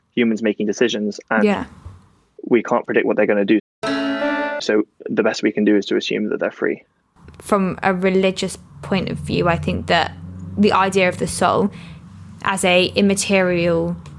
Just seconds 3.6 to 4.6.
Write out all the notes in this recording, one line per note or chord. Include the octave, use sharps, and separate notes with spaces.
A3 C#4
D4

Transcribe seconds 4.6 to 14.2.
So the best we can do is to assume that they're free. From a religious point of view, I think that the idea of the soul as a immaterial,